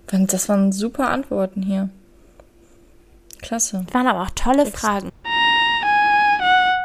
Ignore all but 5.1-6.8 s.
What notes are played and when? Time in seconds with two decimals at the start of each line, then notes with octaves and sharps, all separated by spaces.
5.29 A#5
5.86 G#5
6.43 F#5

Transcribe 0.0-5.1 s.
Das waren super Antworten hier. Klasse. Waren aber auch tolle Kriegst- Fragen.